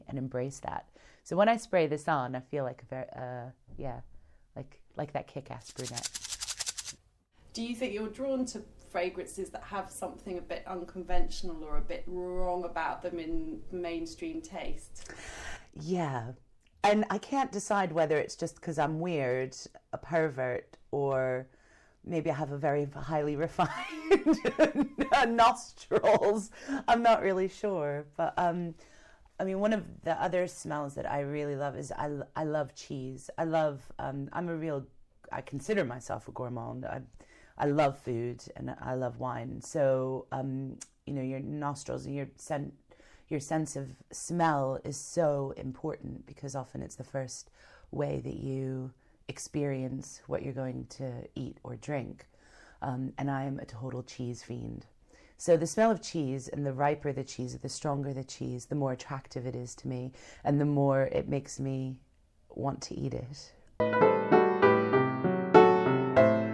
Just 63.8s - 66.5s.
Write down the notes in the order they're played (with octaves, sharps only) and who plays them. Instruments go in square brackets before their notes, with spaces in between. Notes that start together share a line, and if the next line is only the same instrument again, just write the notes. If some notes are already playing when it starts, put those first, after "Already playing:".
Already playing: [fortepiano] A2 B4 D#5
B4
G3 A4 C5
G3 F#4 A4
A2 G4 B4
C3 G4
F#3
F#3 F#4 A4
C3
A2 C5 E5